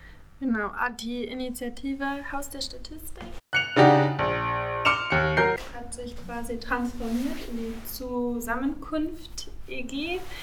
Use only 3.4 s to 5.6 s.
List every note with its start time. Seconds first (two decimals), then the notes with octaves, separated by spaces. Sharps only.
3.53 F#6 C#7 F7
3.76 C#3 D4 D#4 F#4 G4
4.19 A#1
4.85 C6 D6 F6 C#7 E7 F7
5.10 D#2 C#7
5.37 F#3 A#4 G6 C7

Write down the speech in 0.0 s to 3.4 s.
Genau, ah, die Initiative Haus der Statistik